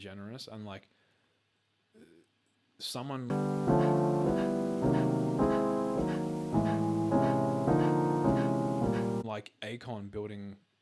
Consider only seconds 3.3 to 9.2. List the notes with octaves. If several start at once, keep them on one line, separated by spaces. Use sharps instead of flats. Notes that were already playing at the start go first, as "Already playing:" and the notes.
Already playing: D3 G3 B3
D3 F3 A3 C#4
G3 B3 E4
C3 D#3 F#3 A#3
G#3 C4 E4 G#4
D#3 F#3 A#3
A2 E3 G#3
C3 E3 G#3 C#4 E4
D3 F3 A#3 D#4
C3 E3 G#3 C#4
A#2 G3 A#3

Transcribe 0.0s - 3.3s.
generous and like someone